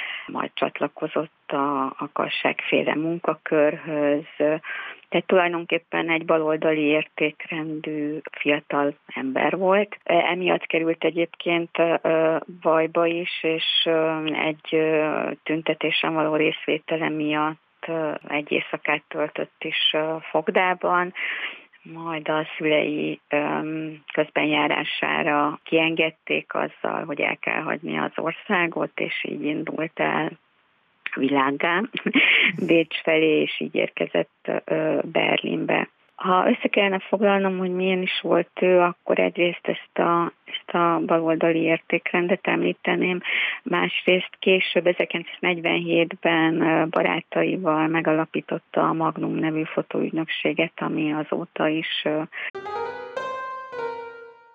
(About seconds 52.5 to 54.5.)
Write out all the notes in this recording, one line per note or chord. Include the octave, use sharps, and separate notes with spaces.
G4
G#4
A#4
B4
C5
B4
A#4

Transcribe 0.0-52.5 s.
majd csatlakozott a, a kasságféle munkakörhöz, tehát tulajdonképpen egy baloldali értékrendű fiatal ember volt. Emiatt került egyébként bajba is, és egy tüntetésen való részvétele miatt egy éjszakát töltött is fogdában, majd a szülei közbenjárására kiengedték azzal, hogy el kell hagyni az országot, és így indult el világá, Bécs felé, és így érkezett Berlinbe. Ha össze kellene foglalnom, hogy milyen is volt ő, akkor egyrészt ezt a, ezt a baloldali értékrendet említeném, másrészt később 1947-ben barátaival megalapította a Magnum nevű fotóügynökséget, ami azóta is